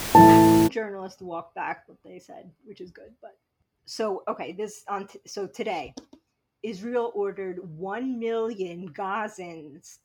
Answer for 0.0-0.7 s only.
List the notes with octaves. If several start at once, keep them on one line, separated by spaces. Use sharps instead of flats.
A2 E3 A3 A5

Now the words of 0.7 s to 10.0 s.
journalist walked back what they said, which is good. But so okay, this on t- so today, Israel ordered one million Gazans